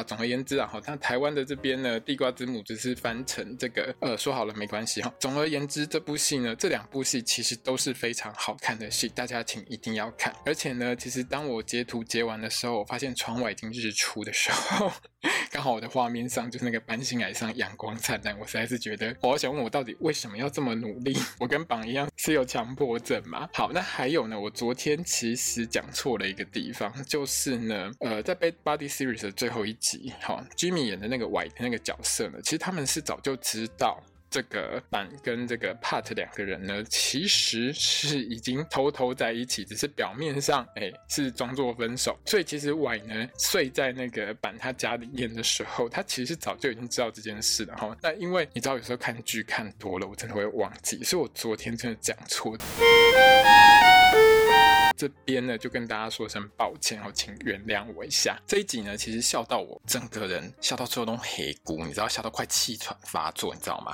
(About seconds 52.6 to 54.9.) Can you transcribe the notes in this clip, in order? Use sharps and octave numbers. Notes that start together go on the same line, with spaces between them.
A#4 C6
C5 G5
G#5 A#5
F#5
A4
G5 A#5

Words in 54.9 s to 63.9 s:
这边呢就跟大家说声抱歉哦，请原谅我一下。这一集呢其实笑到我整个人笑到最后都黑咕，你知道笑到快气喘发作，你知道吗？